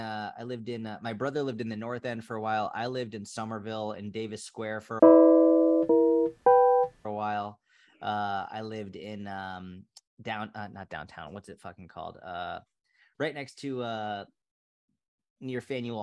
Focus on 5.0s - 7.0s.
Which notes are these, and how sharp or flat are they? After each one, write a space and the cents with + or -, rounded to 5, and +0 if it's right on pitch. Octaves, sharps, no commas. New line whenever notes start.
E4 -25 B4 +35 D5 +0
E4 +0 A#4 +25
B4 +0 G5 +0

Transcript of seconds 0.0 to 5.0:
uh, I lived in uh, my brother lived in the north end for a while. I lived in Somerville in Davis Square for